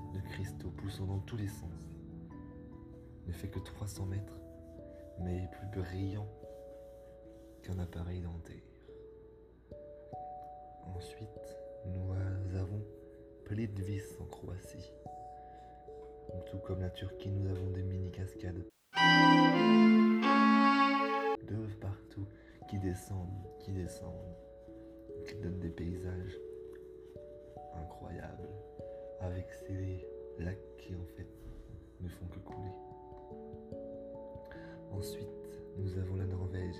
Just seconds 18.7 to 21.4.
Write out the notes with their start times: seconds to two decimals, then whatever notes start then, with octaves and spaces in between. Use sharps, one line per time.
18.94 E3 C4 D4 G5 B5
19.53 A3 F4
20.22 C#4
20.96 A4 G#5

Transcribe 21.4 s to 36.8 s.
de partout qui descendent, qui descendent, qui donnent des paysages incroyables, avec ces lacs qui en fait ne font que couler. Ensuite, nous avons la Norvège